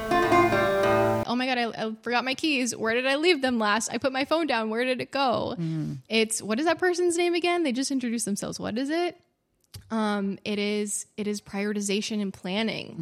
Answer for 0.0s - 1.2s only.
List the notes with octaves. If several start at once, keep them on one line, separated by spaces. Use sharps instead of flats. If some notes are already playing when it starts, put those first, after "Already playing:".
Already playing: A3
F4
A2
F4
G3
A2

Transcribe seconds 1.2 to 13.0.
Oh my God, I, I forgot my keys. Where did I leave them last? I put my phone down. Where did it go? Mm. It's what is that person's name again? They just introduced themselves. What is it? Um, it is it is prioritization and planning.